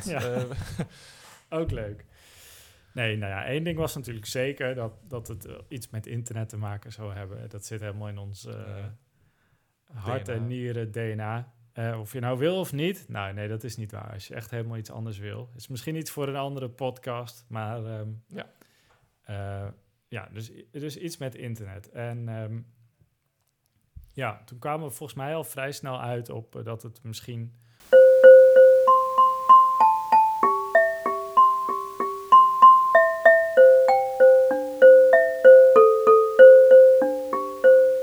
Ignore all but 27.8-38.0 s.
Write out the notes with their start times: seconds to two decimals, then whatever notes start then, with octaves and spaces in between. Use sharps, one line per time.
27.93 C5
28.24 C5
28.56 C5
28.87 C6
29.18 C6
29.49 C6
29.80 A5
30.12 A5
30.43 G4
30.75 E5
31.06 G4
31.37 C6
31.69 G4
32.00 G4
32.32 C6
32.62 C6
32.95 E5
33.25 E5
33.57 C5
33.88 G5
34.20 C5
34.51 D4
34.82 C5
35.13 E5
35.45 C5
35.76 A4
36.07 A4
36.39 C5
36.71 C5
37.02 D4
37.33 G4
37.64 C5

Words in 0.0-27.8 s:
Ja. Eh, ook leuk. Nee, nou ja, één ding was natuurlijk zeker dat, dat het eh, iets met internet te maken zou hebben. Dat zit helemaal in ons uh, hart en nieren DNA. of je nou wil of niet, nou nee, dat is niet waar. Als je echt helemaal iets anders wil. is misschien iets voor een andere podcast, maar um, ja. ja, dus, dus iets met internet. En um, ja, toen kwamen we volgens mij al vrij snel uit op uh, dat het misschien